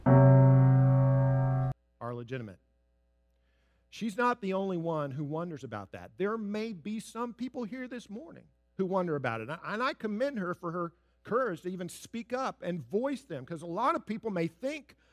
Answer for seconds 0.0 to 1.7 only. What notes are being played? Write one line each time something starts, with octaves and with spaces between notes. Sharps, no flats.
C3 F#3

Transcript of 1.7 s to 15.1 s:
are legitimate. She's not the only one who wonders about that. There may be some people here this morning who wonder about it. And I commend her for her courage to even speak up and voice them because a lot of people may think